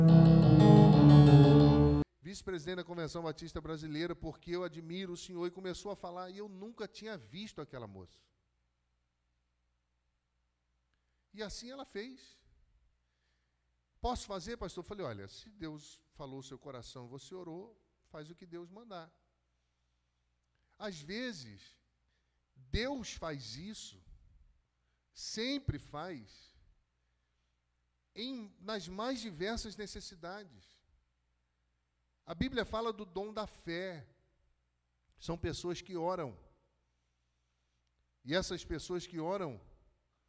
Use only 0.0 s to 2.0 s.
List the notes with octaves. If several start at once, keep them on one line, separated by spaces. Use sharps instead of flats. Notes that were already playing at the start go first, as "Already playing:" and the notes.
Already playing: E3
C2
C2
C2 D#3
G#3
C2
D2 D3
F#3
C#3
D2 D3
D2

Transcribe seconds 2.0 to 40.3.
vice-presidente da Convenção Batista Brasileira, porque eu admiro o senhor. E começou a falar, e eu nunca tinha visto aquela moça. E assim ela fez. Posso fazer, pastor? Eu falei: olha, se Deus falou o seu coração, você orou, faz o que Deus mandar. Às vezes, Deus faz isso, sempre faz, em, nas mais diversas necessidades. A Bíblia fala do dom da fé. São pessoas que oram. E essas pessoas que oram,